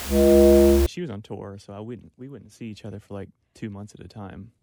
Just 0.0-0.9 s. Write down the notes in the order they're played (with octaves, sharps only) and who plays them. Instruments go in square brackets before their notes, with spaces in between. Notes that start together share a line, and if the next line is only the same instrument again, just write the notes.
[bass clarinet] C#2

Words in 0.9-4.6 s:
she was on tour, so I wouldn't we wouldn't see each other for like two months at a time.